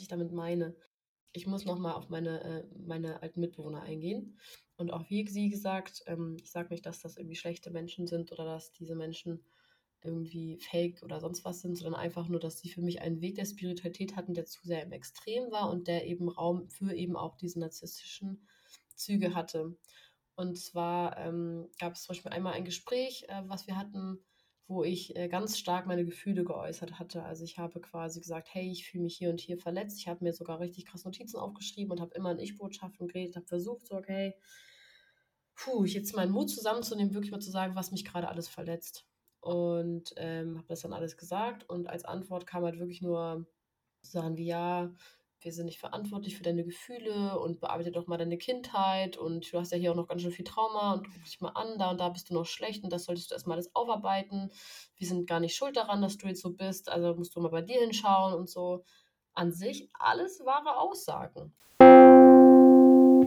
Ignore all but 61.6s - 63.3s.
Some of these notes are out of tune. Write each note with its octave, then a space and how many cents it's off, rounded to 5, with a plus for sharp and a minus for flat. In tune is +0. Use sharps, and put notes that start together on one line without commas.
C4 +0 F4 +5